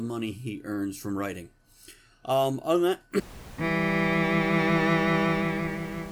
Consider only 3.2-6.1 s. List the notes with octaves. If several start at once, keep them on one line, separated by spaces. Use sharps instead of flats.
E3 G3